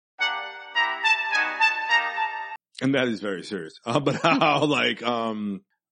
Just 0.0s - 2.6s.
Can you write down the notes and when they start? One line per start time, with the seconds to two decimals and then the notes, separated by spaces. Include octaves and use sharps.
0.19 A#3 D4 G4 F#5
0.75 B3 E4 G4 A#5
1.04 A5
1.31 G3 B3 D#4 F#4 G#5
1.60 A5
1.88 A#3 D#4 G4 A#5
2.15 A5